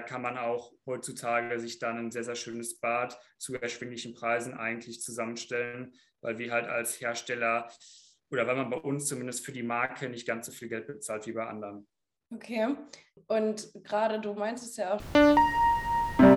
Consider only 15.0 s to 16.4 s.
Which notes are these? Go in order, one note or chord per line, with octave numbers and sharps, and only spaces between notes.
D4
A#5
C3 G3